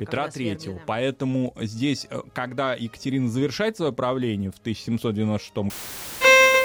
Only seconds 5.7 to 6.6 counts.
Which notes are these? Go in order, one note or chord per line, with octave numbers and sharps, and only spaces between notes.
C5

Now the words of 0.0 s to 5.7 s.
Петра Третьего. Поэтому здесь, э, когда Екатерина завершает свое правление в 1796